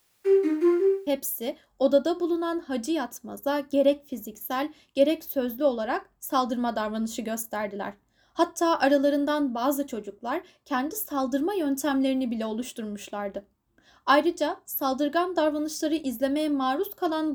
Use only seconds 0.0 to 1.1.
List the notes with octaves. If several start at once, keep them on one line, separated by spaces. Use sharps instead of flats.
G4
D#4
F4
G4